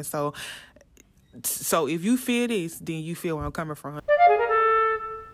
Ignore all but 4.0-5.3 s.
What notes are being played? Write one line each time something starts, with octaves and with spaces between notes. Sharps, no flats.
D5
F5
G#4
A#4
A4